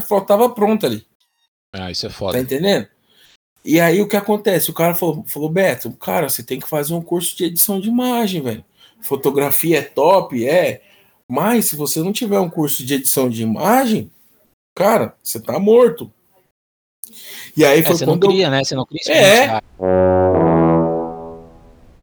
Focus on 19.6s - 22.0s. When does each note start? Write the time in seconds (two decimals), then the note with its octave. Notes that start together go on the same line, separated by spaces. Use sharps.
19.81 F#2
20.33 E2